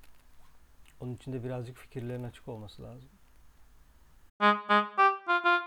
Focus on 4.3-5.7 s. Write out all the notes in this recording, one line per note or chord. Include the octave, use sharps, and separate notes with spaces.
G#3
G#3
G4
F4
F4